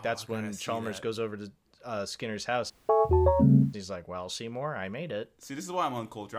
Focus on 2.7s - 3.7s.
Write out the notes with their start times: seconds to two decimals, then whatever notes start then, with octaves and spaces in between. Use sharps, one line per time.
2.89 A4 E5 G#5 C#6
3.09 E2 F#4 A5
3.25 D#2 C#5 A#5
3.39 C#3 G3 A3 C4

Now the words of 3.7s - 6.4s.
And he's like, "Well, Seymour, I made it." see, this is why I'm uncultured.